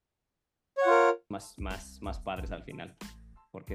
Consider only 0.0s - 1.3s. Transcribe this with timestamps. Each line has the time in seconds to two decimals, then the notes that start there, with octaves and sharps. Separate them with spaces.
0.78 C#5
0.82 F#5
0.86 F4
0.91 A#4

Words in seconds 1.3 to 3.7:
más, más, más padres al final, porque